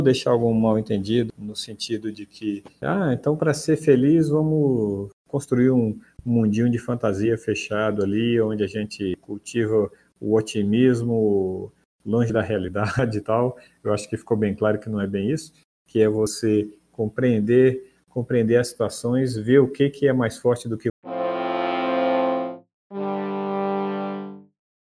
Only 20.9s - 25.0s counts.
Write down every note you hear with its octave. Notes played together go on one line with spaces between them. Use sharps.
A2 F3 C4 F4
G2 D3 G3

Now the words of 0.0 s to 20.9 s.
deixar algum mal entendido, no sentido de que, ah, então para ser feliz vamos construir um mundinho de fantasia fechado ali, onde a gente cultiva o otimismo longe da realidade e tal. Eu acho que ficou bem claro que não é bem isso, que é você compreender, compreender as situações, ver o que, que é mais forte do que